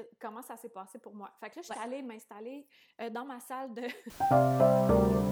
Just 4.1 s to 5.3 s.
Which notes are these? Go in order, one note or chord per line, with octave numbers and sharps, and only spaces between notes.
G5
C3 D5 F5
G3 C5 E5
D2 A#4 D5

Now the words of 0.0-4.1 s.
comment ça s'est passé pour moi. Fait que là, je suis allée m'installer euh, dans ma salle de,